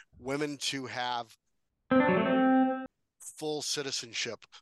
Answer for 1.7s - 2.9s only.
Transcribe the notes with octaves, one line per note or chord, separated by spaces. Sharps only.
C4
D4
F#3
A3
C4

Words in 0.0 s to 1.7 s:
women to have